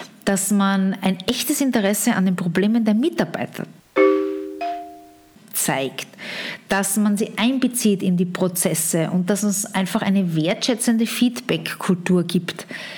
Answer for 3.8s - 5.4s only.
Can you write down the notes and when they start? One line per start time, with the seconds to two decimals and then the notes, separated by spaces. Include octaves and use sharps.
3.96 D#4 G4 C5
4.61 F5